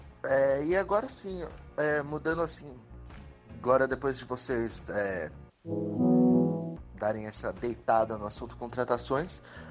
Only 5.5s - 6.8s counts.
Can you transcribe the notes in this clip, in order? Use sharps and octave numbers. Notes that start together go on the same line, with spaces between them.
G#2 E3
E2 E3 F#3 B3
G#2 E3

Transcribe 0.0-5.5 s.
É, e agora sim, é, mudando assim, agora depois de vocês é,